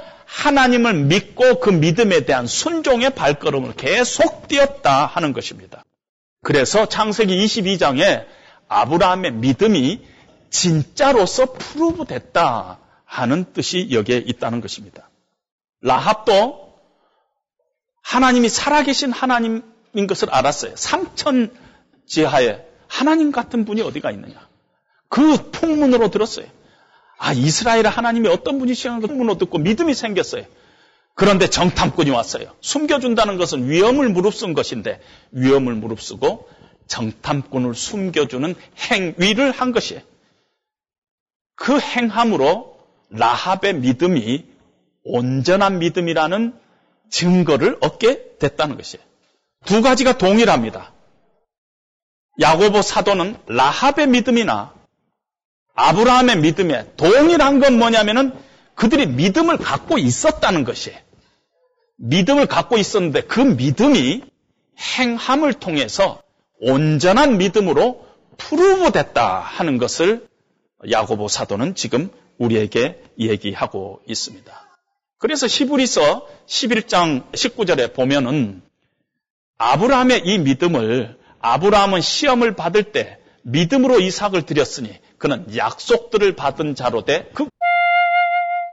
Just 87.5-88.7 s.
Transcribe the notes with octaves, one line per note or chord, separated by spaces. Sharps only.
F5